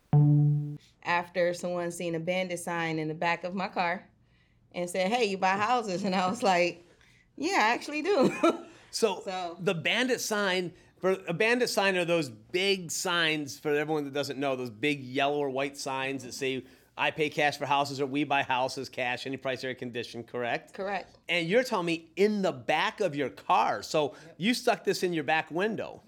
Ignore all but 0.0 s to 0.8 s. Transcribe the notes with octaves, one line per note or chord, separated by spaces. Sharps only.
D3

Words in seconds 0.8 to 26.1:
after someone seen a bandit sign in the back of my car and said hey you buy houses. And i was like yeah i actually do. So, so the bandit sign for a bandit sign are those big signs for everyone that doesn't know those big yellow or white signs that say I pay cash for houses or we buy houses cash, any price, air condition, correct? Correct. And you're telling me in the back of your car. So yep. you stuck this in your back window.